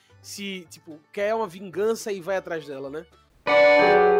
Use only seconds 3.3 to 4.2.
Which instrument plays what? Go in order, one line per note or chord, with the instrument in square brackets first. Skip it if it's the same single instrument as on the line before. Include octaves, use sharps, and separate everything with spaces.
[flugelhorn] D4 [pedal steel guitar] B4 F#5 [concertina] D5
[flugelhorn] F#3 [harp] G4 G#4